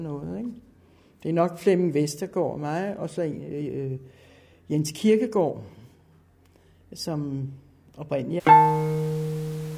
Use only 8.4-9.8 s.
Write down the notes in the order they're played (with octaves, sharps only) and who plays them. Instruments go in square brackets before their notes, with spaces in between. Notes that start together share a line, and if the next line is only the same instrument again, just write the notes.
[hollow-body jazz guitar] D#3 A5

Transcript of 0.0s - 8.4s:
noget. Ikke? Det er nok Flemming Vestergaard og mig, og så øh, Jens Kirkegaard, som oprindeligt